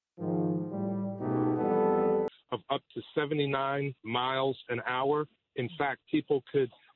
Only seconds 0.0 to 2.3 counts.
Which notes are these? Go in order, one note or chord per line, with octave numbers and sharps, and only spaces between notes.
G#2 D#3 F3
A2 G3
C#2 G#2 B2 A3 D#4 G4
F2 E3 G3 B3 A4